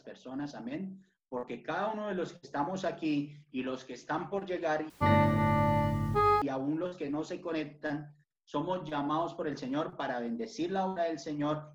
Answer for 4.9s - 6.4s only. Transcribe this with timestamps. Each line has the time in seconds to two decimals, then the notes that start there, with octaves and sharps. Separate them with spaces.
5.01 G1 A2 D4 A#6
5.37 D4
6.15 G#4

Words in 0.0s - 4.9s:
personas, amén. Porque cada uno de los que estamos aquí y los que están por llegar